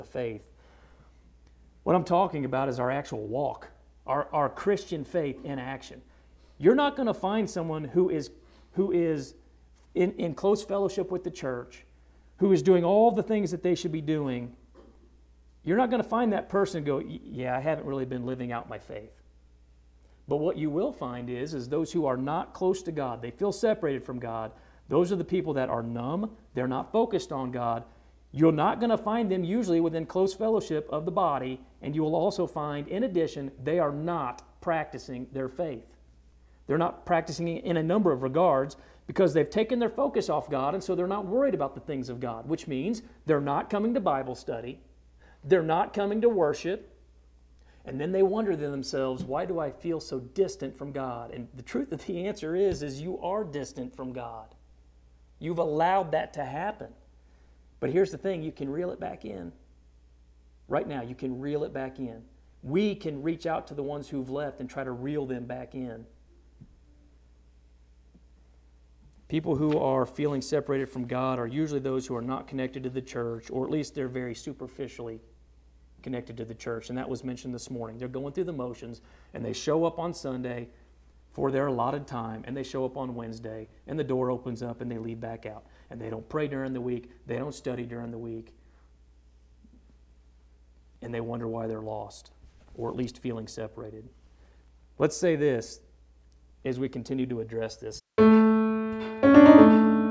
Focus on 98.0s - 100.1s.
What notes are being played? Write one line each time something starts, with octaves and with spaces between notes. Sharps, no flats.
A3
C#4
D4
D#4
A3